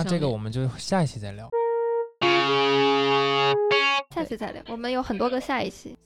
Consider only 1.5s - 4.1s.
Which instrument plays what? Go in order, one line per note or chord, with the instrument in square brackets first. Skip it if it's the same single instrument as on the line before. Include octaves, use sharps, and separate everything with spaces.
[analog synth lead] A#4
[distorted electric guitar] C#3 [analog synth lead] F4
[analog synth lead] G#4
[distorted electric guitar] C#4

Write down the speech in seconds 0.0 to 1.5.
那这个我们就下一期再聊。